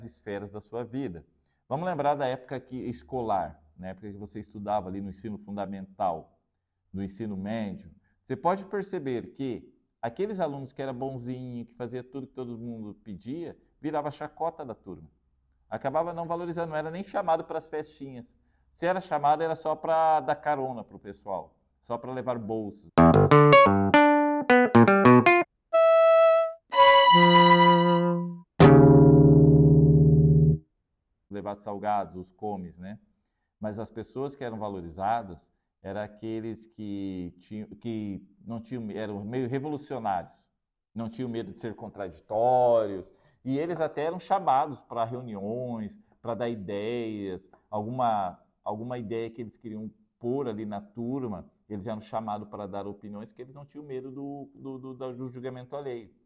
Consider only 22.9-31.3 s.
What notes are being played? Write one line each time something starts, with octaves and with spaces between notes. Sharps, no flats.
E2
G1
D3
C#5
G2
D4
B3
A#2
G3
B2
F4
E5
C#5 B5
F3
D#2 A#2 C#3